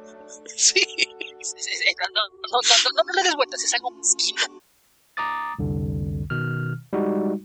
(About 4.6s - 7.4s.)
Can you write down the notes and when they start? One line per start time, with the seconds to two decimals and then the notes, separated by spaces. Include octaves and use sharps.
5.17 A#5 D6 D#6 A6
5.59 C2 F2 D3
6.30 B2 D#3 F6
6.93 G3 G#3 D#4 F#4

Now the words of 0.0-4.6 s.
Sí. No, no, no, no, le des vueltas, es algo mezquino.